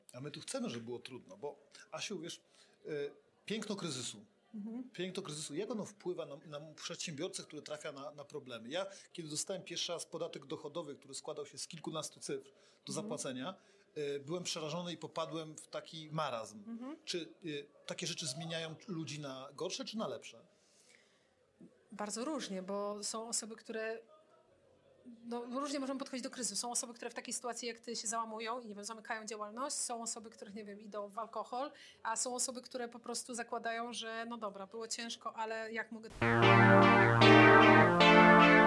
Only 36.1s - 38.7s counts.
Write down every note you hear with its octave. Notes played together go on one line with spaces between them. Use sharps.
A#2
G3 D4
A#2
G3 D4
A#2
A3 D#4 G4
A#2
A3 D#4 G4
F3
A3 D4 A4
F3
A3 D4 A4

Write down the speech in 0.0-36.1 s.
A my tu chcemy, żeby było trudno, bo Asiu, wiesz, y, piękno kryzysu. Piękno kryzysu, jak ono wpływa na, na przedsiębiorcę, który trafia na, na problemy? Ja, kiedy dostałem pierwszy raz podatek dochodowy, który składał się z kilkunastu cyfr do zapłacenia, y, byłem przerażony i popadłem w taki marazm. Czy y, takie rzeczy zmieniają ludzi na gorsze czy na lepsze? Bardzo różnie, bo są osoby, które. No, różnie możemy podchodzić do kryzysu. Są osoby, które w takiej sytuacji jak ty się załamują i nie wiem, zamykają działalność. Są osoby, które nie wiem, idą w alkohol, a są osoby, które po prostu zakładają, że no dobra, było ciężko, ale jak mogę